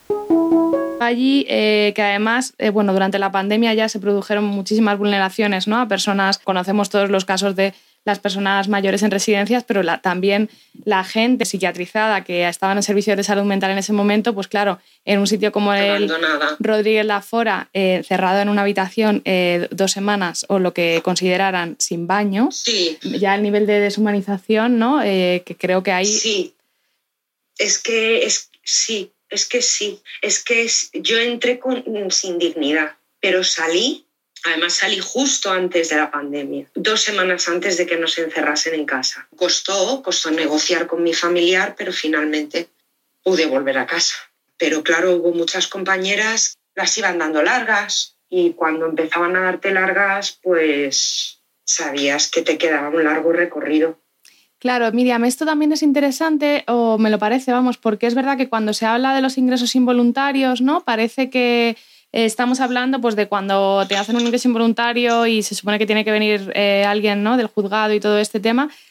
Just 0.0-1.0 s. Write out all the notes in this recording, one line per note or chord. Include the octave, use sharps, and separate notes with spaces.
G#4
E4
E4
C#5